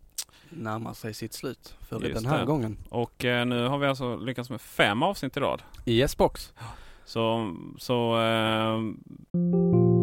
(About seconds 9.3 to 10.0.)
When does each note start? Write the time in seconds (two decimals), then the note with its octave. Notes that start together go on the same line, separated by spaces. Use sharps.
9.34 F3
9.53 F3 G4
9.72 A#2 F4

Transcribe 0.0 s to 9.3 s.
Närmar sig sitt slut för Just den här det. gången. Och eh, nu har vi alltså lyckats med fem avsnitt i rad. I Yesbox. Så, så eh,